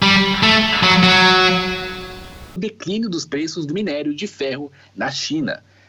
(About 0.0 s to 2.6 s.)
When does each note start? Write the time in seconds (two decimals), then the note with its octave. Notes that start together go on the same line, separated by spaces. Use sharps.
0.03 G3
0.43 A3
0.83 F#3
1.03 F#3